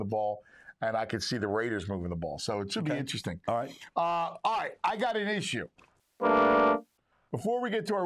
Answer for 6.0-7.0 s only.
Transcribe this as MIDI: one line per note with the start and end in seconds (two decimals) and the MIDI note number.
6.22 6.73 55
6.22 6.73 57
6.22 6.73 58
6.22 6.73 62
6.22 6.73 71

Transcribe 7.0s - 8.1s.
Before we get to our